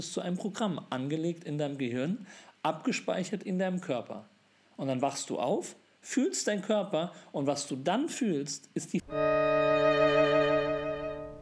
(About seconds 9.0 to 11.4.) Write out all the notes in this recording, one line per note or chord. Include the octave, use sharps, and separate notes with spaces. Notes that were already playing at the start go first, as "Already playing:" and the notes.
D3 D#5